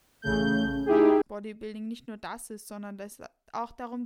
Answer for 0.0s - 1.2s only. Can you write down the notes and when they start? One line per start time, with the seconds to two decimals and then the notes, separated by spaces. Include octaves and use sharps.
0.22 A1 C#3 A3 G6
0.86 D#4 E4 G4 G#4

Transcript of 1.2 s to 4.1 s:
Bodybuilding nicht nur das ist, sondern dass es auch darum